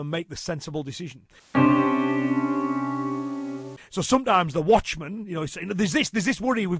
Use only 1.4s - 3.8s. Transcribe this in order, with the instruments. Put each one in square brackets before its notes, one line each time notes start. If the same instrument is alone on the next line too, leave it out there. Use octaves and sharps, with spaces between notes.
[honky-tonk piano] C3 D4 [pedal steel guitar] C#4 G4 C5